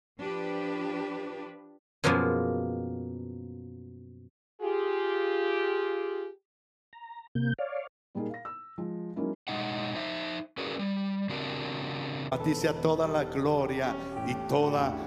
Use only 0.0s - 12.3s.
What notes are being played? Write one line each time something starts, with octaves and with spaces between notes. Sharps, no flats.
F3 D4 G4 B4
F#2 B2 F3 G#3 A#3 B3
F4 G4 G#4
A#5
C3 A#3 G6
C#5 D5 F5
A#2 G3 A#3 D#4 G#4 A#4
F5 A#6
E6
F3 G#3
F#3 G#3 A#3 C#4 D#4 E4
B2 G#3 D#4 D#5 F#5
D#4 C5 E5
C#4 F#4 G#4 A#4 B4 D5
G3
C#3 C4 D4 F#4 G4 A#4